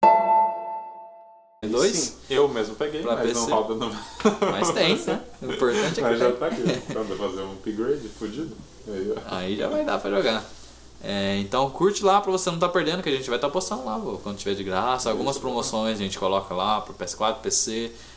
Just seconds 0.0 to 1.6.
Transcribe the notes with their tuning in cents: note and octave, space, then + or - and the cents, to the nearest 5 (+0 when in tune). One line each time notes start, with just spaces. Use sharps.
E5 +40 A5 +5